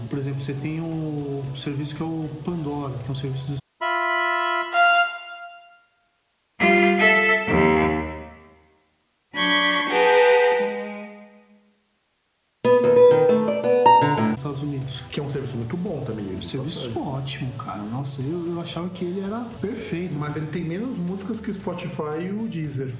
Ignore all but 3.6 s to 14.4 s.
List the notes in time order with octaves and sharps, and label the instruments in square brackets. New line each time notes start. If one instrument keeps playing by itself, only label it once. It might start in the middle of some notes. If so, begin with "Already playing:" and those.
[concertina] F4 E5 B5
[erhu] F5
[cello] G3 F4
A4 E5
D#2
[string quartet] F#3 D4 B5 C#6 G6 G#6
G#4 B4 F#5 G5 A5 A#5
G#3
[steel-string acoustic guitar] B3
D#2
B4
D#3
A3
D5
B3
A#5
D3
A2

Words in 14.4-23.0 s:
Estados Unidos. Que é um serviço muito bom também. Um serviço passagem. ótimo, cara. Nossa, eu, eu achava que ele era perfeito. Mas ele tem menos músicas que o Spotify e o Deezer.